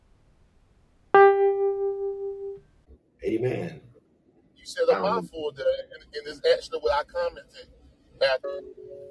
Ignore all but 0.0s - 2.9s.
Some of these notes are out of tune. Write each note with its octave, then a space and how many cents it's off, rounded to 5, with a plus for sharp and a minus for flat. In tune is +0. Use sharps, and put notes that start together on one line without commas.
G4 +15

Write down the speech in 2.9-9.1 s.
Amen. You said a Um, there, and, and it's actually what I commented after,